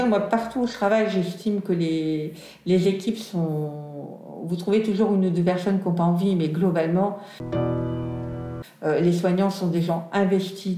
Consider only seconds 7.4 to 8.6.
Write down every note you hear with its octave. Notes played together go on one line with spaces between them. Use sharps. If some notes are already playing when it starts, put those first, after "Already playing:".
Already playing: E2 B2 B4
E2 B2 D5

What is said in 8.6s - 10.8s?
euh, les soignants sont des gens investis